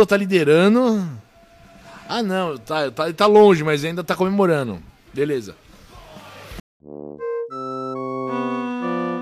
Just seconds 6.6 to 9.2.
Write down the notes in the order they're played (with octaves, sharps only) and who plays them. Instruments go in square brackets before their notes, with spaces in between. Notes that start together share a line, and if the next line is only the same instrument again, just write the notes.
[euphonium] D2
[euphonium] A#4 [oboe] C5
[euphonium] C3 [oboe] E6
[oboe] C#6
[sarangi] B3
[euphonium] F3 [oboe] D5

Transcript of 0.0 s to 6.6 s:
tá liderando? Ah, não, tá, tá, tá longe, mas ainda tá comemorando. Beleza.